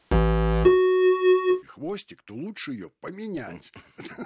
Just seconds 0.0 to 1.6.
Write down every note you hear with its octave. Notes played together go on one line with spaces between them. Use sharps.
A1
F#4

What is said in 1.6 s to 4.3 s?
хвостик, то лучше ее поменять,